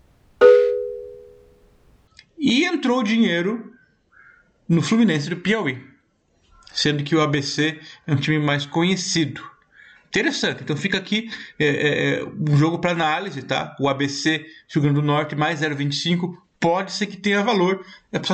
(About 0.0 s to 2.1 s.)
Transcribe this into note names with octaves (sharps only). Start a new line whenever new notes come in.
G#4 B4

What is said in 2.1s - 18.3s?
E entrou dinheiro no Fluminense do Piauí, sendo que o ABC é um time mais conhecido. Interessante, então fica aqui é, é, é um jogo para análise, tá? O ABC Rio Grande do Norte mais 0,25 pode ser que tenha valor, é só